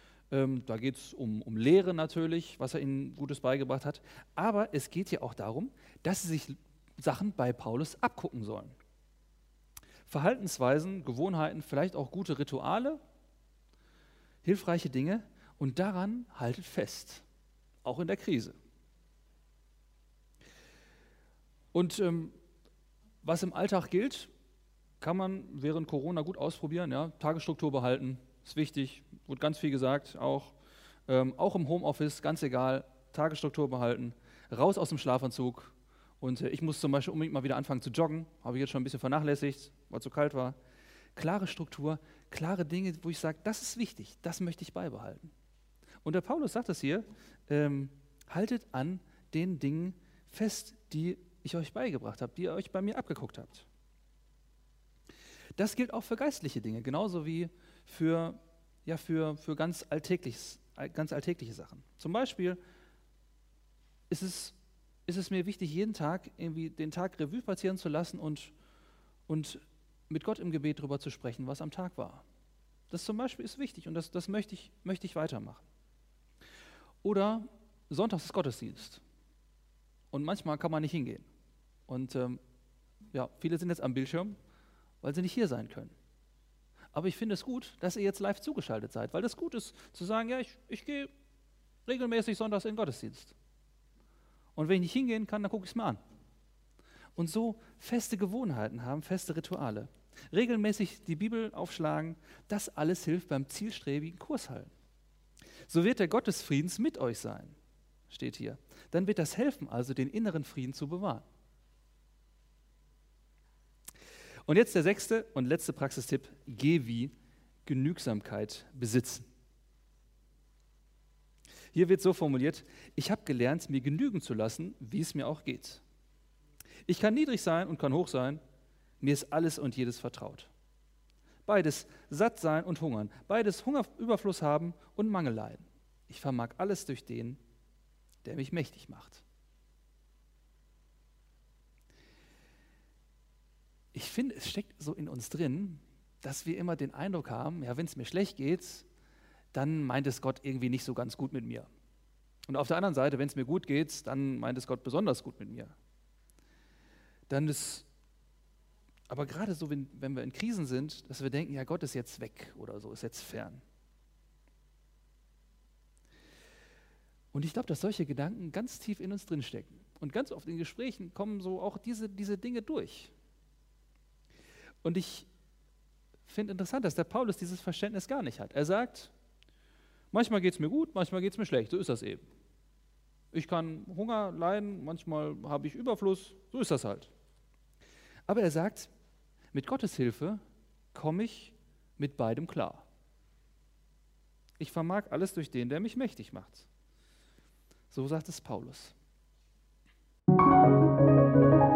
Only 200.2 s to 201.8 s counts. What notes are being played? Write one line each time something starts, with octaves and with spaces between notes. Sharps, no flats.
F#3
C#6
C#4
F#5
C#3 D#5
D#4
C#3 C#5
D#5
B3 C#5
C#3 B4
C#5
D#4 D#5
G#5